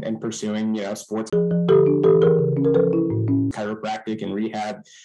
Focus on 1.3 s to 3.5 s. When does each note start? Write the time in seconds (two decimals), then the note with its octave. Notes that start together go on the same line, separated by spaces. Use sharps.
1.33 F3 G#4
1.51 F3
1.68 D3 G4 A4
1.86 D4
2.04 E3 G4 A4
2.22 E3 G#4 A#4
2.39 C#3
2.57 C#4
2.65 A#4
2.74 F3 A4 B4
2.93 E4
3.10 A2
3.28 C#4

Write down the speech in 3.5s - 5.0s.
chiropractic and rehab.